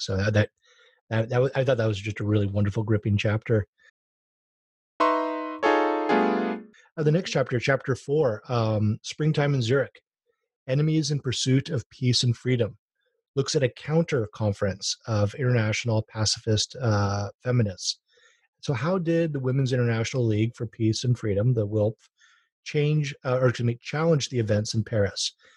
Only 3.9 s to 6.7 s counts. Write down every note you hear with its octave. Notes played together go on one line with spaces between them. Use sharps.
D#4 B4 E5 A#5 C6 C#6
D#4 F4 G#4 A4 C#5
G3 A3 B3 D4 F4 G#4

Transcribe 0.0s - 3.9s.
So that that, that was, I thought that was just a really wonderful, gripping chapter.